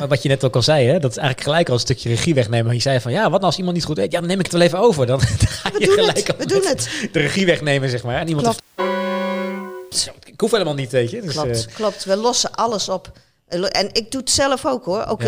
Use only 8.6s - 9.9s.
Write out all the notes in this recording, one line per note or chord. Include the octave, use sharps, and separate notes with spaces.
G3 F#4 C5 C#5 B5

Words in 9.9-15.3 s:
heeft- ik hoef helemaal niet, weet je. Dus, Klopt, eh, klopt. We lossen alles op. En ik doe het zelf ook hoor. Ook Ja.